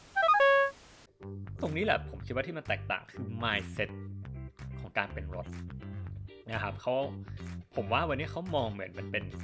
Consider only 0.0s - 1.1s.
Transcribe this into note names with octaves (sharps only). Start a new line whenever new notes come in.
G5
E5
D#6
G#5
C#5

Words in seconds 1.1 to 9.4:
ตรงนี้แหละผมคิดว่าที่มันแตกต่างคือ mindset ของการเป็นรถนะครับเขาผมว่าวันนี้เขามองเหมือนมันเป็น